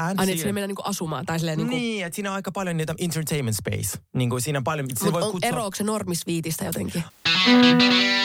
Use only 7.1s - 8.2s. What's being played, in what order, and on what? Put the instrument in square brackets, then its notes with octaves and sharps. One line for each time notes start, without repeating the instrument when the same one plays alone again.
[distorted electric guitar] E3
F#3
[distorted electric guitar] G3 [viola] B3
[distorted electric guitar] E3
G3
F#3
G3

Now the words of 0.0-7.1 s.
Aina, että Siihen- sinne mennään niin kuin asumaan tai silleen niin kuin, Niin, että siinä on aika paljon niitä entertainment space. Niin kuin siinä on paljon, se Mut voi on, kutsua... eroako se normisviitistä jotenkin?